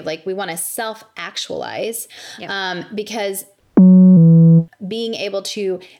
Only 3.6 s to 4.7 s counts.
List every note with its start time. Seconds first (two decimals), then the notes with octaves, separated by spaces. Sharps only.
3.77 F#3
4.17 E3